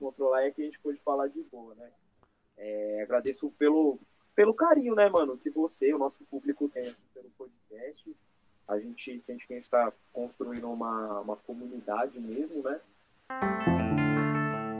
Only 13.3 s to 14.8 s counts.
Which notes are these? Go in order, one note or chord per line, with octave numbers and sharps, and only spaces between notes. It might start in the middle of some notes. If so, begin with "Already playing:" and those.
Already playing: C4
G3 A3 G4
A4
F2 F3
A2
D3
F4
A3
A4
A2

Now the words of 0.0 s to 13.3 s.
controlar e aqui a gente pode falar de boa, né? É, agradeço pelo, pelo carinho, né, mano, que você, o nosso público tem assim, pelo podcast. A gente sente que a gente tá construindo uma, uma comunidade mesmo, né?